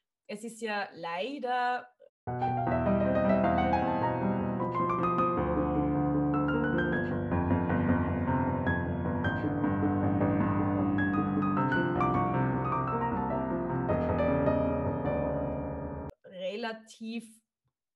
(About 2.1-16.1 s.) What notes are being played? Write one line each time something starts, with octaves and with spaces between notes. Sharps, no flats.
B2 F#5
G5
B2
F5
E2 E5
G3 D#5
C4 D#5
D#5
G3 E5
E2 F5
C4 F#5
G#5
E2
A5
B2 A#5
G3
B2
F3 B5
C6
F3
D6
F3 D#6
F3 D#6
D2
D3
D3
D2
D3
D2 E6
F6
A#3
F#6
F3
G6
G1 G#6
G1
F2
F2
G1
F2
G1
C3
G1
F2 G#6
G1
G1
A1 G6
D3
G2
D3
A1
A1
G2
D3
A1
A1 G#6
D3 D#6
D#6
D3
D#6
C3 E6
F3 F#6
C2
D6
C2 C#6
C3
C2
D#6
C3 D6
A#3 E6
A#5
C2
A5
C3 E5
F3
C3
E1 D#5
E1
D5
C#3
E1 D#5
C#3
E1
D2 D5
C#3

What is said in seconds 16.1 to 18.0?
relativ,